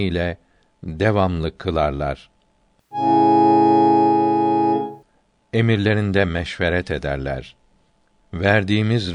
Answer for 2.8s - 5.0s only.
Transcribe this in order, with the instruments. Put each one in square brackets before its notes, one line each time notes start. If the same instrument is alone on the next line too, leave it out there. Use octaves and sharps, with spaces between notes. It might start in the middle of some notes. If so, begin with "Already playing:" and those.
[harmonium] A2 C#3 G#5